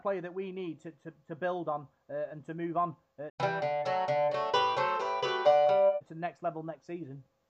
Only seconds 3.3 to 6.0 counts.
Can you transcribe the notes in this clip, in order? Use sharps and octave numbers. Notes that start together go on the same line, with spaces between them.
E3 G3
D3
F#3 A3
D3
F#3 A3
A2 G4 B4
F#3 A3 A4 C5
A2 G4 B4
F#3 A3 G4 B4
D3 D5 F#5
G3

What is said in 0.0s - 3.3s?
player that we need to, to, to build on uh, and to move on uh,